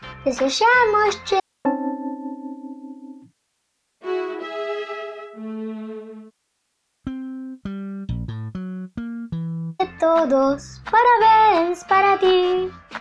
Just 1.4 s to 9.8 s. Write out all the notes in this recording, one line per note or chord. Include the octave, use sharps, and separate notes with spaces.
C4 C#4 D#4 A5
E4 F#4 G#4
G#4 E5
A3
C4
G3
A#1
A2
F#3
A#3
E3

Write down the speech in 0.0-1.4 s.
Desejamos